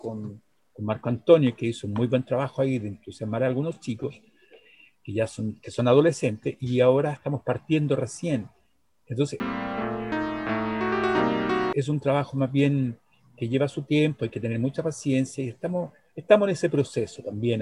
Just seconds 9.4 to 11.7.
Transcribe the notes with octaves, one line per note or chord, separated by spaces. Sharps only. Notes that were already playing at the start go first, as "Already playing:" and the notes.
Already playing: A2 G3 A#3 C4
A#2 A3
D#4
A2 A3
F#4
G4
F#4
C3 G3 A#3 D#4
F#4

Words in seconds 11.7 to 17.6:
es un trabajo más bien que lleva su tiempo, hay que tener mucha paciencia y estamos, estamos en ese proceso también,